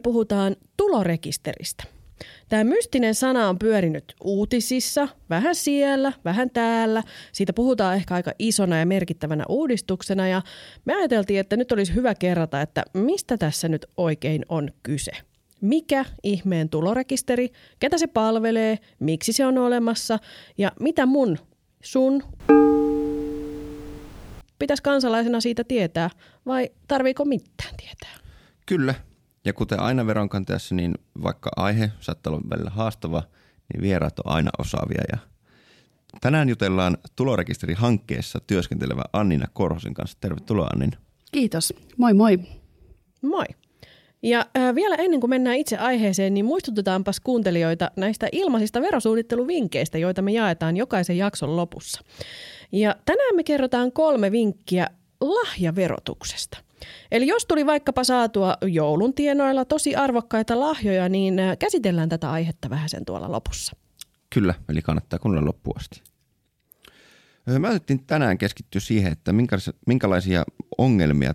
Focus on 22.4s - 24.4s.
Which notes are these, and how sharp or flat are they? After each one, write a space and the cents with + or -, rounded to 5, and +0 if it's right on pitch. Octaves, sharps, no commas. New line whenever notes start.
D4 +0 A4 +30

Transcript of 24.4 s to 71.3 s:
pitäisi kansalaisena siitä tietää vai tarviiko mitään tietää? Kyllä. Ja kuten aina veronkantajassa, niin vaikka aihe saattaa olla välillä haastava– niin vieraat on aina osaavia. Ja tänään jutellaan tulorekisterihankkeessa työskentelevä Annina Korhosen kanssa. Tervetuloa Annin. Kiitos. Moi moi. Moi. Ja äh, vielä ennen kuin mennään itse aiheeseen, niin muistutetaanpas kuuntelijoita näistä ilmaisista verosuunnitteluvinkkeistä, joita me jaetaan jokaisen jakson lopussa. Ja tänään me kerrotaan kolme vinkkiä lahjaverotuksesta. Eli jos tuli vaikkapa saatua joulun tienoilla tosi arvokkaita lahjoja, niin äh, käsitellään tätä aihetta vähän sen tuolla lopussa. Kyllä, eli kannattaa kuunnella loppuun asti. Mä ajattelin tänään keskittyä siihen, että minkälaisia ongelmia